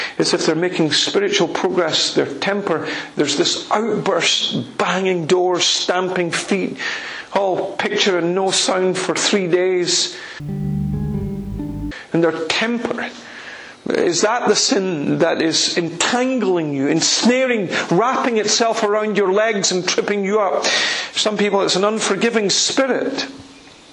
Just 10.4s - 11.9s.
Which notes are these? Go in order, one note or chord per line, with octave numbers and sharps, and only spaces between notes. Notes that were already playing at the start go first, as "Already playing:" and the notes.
Already playing: D3
G3
D2
G#1 G#3
G3
G#1
G#1
D4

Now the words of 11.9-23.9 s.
and their temper is that the sin that is entangling you, ensnaring, wrapping itself around your legs and tripping you up? Some people, it's an unforgiving spirit.